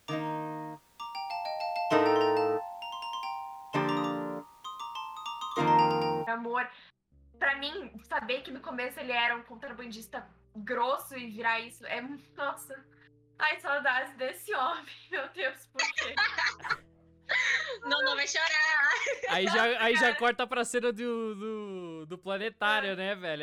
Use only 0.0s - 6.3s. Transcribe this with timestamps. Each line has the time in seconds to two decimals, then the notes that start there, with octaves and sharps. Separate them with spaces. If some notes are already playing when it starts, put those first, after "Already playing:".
0.08 D#3 A#3 D#4 A#5 D6
1.00 A#5 D6
1.15 G5 A#5
1.30 F5 A5
1.45 D#5 G5
1.60 F5 A5
1.76 F5 A5
1.90 A2 A3 D#4 A#4 A5 C6
2.06 G5 A#5
2.16 C6
2.21 G5 A#5
2.37 F5 A5
2.82 A#5
2.92 C6
3.02 A#5
3.13 C6
3.23 G5 A#5
3.73 D3 F3 A#3 D4 G4 A5 C6
3.89 A#5 D6
3.97 D#6
4.04 A#5 D6
4.64 C6 D#6
4.80 A#5 D6
4.95 A5 C6
5.17 D#6
5.26 A#5 D6
5.41 C6 D#6
5.51 D6
5.56 F2 D#3 A#3 F4 A#4 C6 D#6
5.67 A5 C6
5.79 G5 A#5
5.90 G5 A#5
6.02 G5 A#5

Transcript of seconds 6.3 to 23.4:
amor. Pra mim, saber que no começo ele era um contrabandista grosso e virar isso é. Nossa. Ai, saudades desse homem, meu Deus, por quê? Não, não vai chorar. Aí já, aí já corta pra cena do, do, do planetário, né, velho?